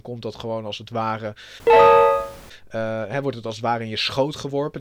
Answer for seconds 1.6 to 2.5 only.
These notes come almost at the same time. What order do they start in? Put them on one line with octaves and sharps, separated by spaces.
A#4 A5 E5 C#5 D#6